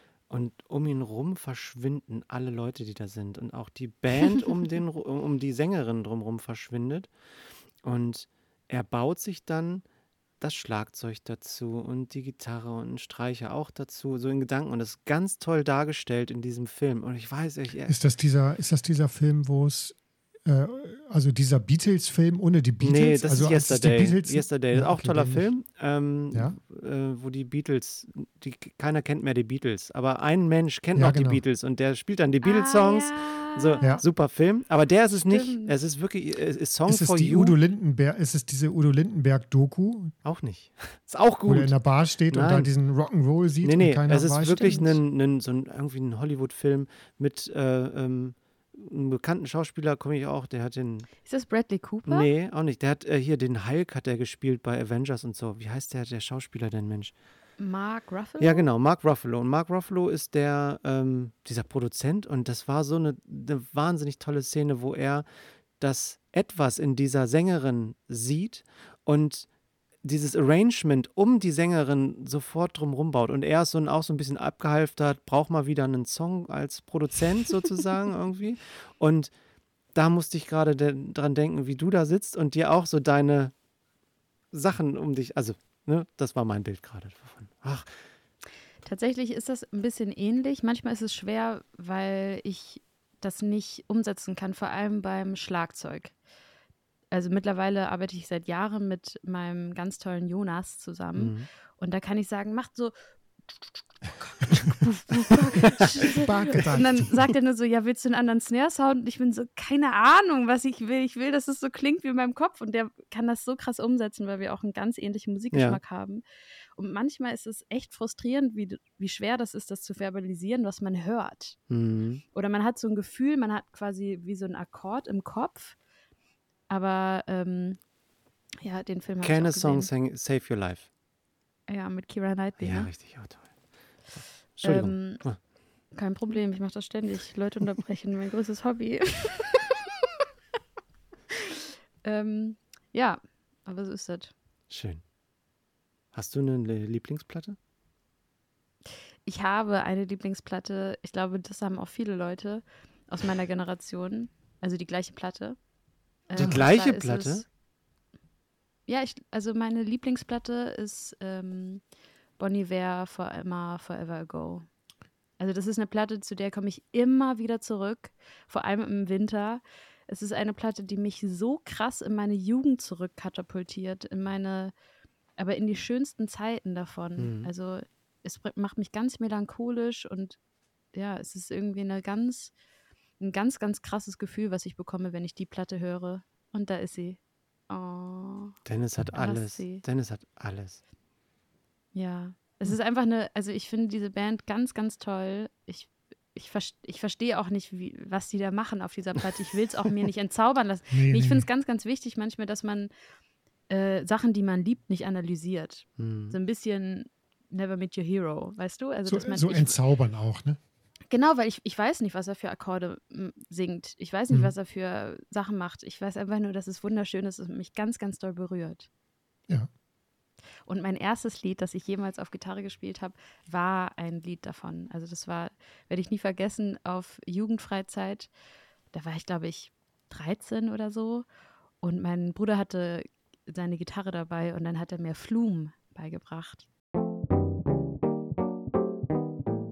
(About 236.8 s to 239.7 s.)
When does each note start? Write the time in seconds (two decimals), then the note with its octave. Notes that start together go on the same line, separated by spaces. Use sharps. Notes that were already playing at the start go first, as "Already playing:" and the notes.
236.94 F3 A3 C4
237.30 F#2 D#3 G3 B3
237.66 C#2 C#3 E3 G3
238.03 D#3 G3 A#3
238.38 F#3 A#3 D4
238.74 F#3 A3 C4 E4 G4
239.10 D#3 G3 B3
239.46 A2 E3 G3 A#3